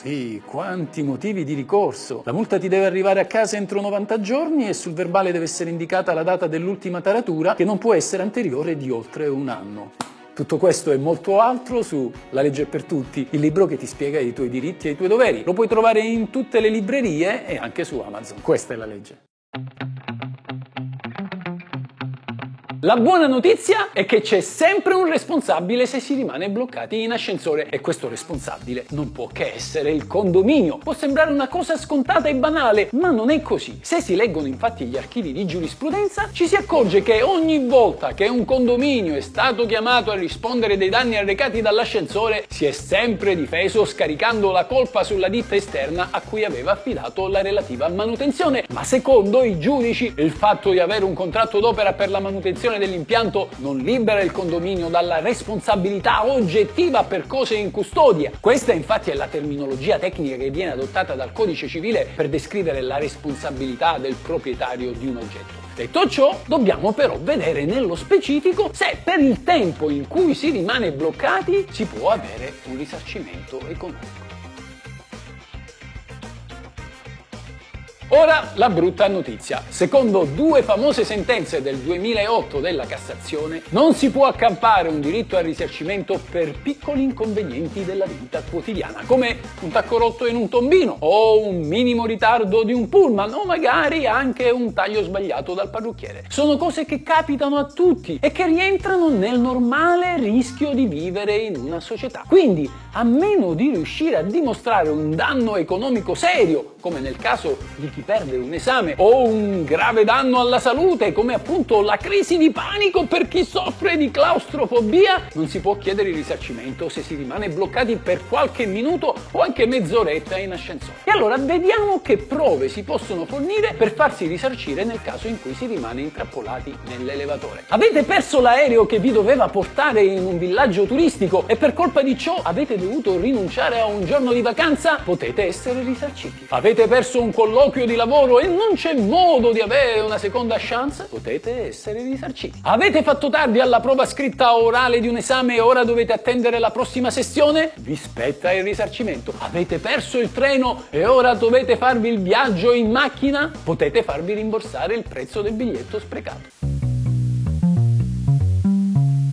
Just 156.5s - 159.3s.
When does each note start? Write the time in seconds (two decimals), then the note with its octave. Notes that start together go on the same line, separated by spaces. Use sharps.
156.63 C#2
156.82 B1
157.06 B1
157.46 D#2
157.63 F3
157.77 A#2
158.00 B1
158.28 C#3
158.40 F#2
158.64 G3
158.95 C#3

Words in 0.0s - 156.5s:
Sì, quanti motivi di ricorso. La multa ti deve arrivare a casa entro 90 giorni e sul verbale deve essere indicata la data dell'ultima taratura che non può essere anteriore di oltre un anno. Tutto questo e molto altro su La legge per tutti, il libro che ti spiega i tuoi diritti e i tuoi doveri. Lo puoi trovare in tutte le librerie e anche su Amazon. Questa è la legge. La buona notizia è che c'è sempre un responsabile se si rimane bloccati in ascensore e questo responsabile non può che essere il condominio. Può sembrare una cosa scontata e banale, ma non è così. Se si leggono infatti gli archivi di giurisprudenza, ci si accorge che ogni volta che un condominio è stato chiamato a rispondere dei danni arrecati dall'ascensore, si è sempre difeso scaricando la colpa sulla ditta esterna a cui aveva affidato la relativa manutenzione. Ma secondo i giudici, il fatto di avere un contratto d'opera per la manutenzione dell'impianto non libera il condominio dalla responsabilità oggettiva per cose in custodia. Questa infatti è la terminologia tecnica che viene adottata dal codice civile per descrivere la responsabilità del proprietario di un oggetto. Detto ciò, dobbiamo però vedere nello specifico se per il tempo in cui si rimane bloccati si può avere un risarcimento economico. Ora la brutta notizia. Secondo due famose sentenze del 2008 della Cassazione, non si può accampare un diritto al risarcimento per piccoli inconvenienti della vita quotidiana, come un tacco rotto in un tombino, o un minimo ritardo di un pullman, o magari anche un taglio sbagliato dal parrucchiere. Sono cose che capitano a tutti e che rientrano nel normale rischio di vivere in una società. Quindi, a meno di riuscire a dimostrare un danno economico serio, come nel caso di chi perde un esame, o un grave danno alla salute, come appunto la crisi di panico per chi soffre di claustrofobia, non si può chiedere il risarcimento se si rimane bloccati per qualche minuto o anche mezz'oretta in ascensore. E allora vediamo che prove si possono fornire per farsi risarcire nel caso in cui si rimane intrappolati nell'elevatore. Avete perso l'aereo che vi doveva portare in un villaggio turistico e per colpa di ciò avete dovuto rinunciare a un giorno di vacanza? Potete essere risarciti. Avete perso un colloquio di lavoro e non c'è modo di avere una seconda chance? Potete essere risarciti. Avete fatto tardi alla prova scritta orale di un esame e ora dovete attendere la prossima sessione? Vi spetta il risarcimento. Avete perso il treno e ora dovete farvi il viaggio in macchina? Potete farvi rimborsare il prezzo del biglietto sprecato.